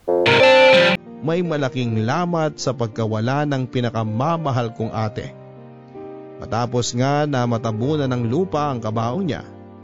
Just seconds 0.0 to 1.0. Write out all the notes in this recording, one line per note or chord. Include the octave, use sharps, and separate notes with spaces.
F2
G#2 C3 A#4
C4 D5 A5
F3 G3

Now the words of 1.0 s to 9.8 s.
may malaking lamat sa pagkawala ng pinakamamahal kong ate. Matapos nga na matabunan ng lupa ang kabaong niya,